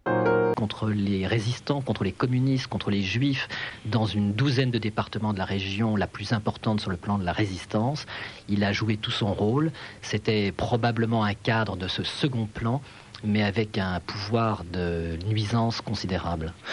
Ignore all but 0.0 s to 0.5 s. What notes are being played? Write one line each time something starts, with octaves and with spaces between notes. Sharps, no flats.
A#2 F#3 A#3 D#4 C5
A#4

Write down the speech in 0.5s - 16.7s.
contre les résistants, contre les communistes, contre les juifs, dans une douzaine de départements de la région la plus importante sur le plan de la résistance. Il a joué tout son rôle. C'était probablement un cadre de ce second plan mais avec un pouvoir de nuisance considérable.